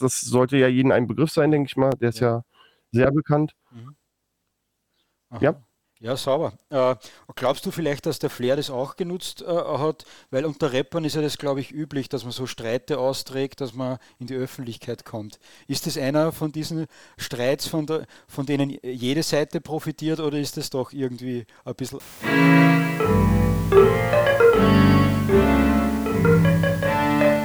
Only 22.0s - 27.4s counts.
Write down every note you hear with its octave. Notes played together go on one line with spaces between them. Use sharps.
C#3 E3 A#3 E4
A1 G2 E3 A4
G4
A#2 F3 A#3 A4
D5
C#5
A#4
G1 G2 D3 A3 C#4 A4
C#2 C#3 F3 A3 D4 G4
A1 G2 E3 A4
A#4
C#5
C#5
D3 A3 D4 C#5
D5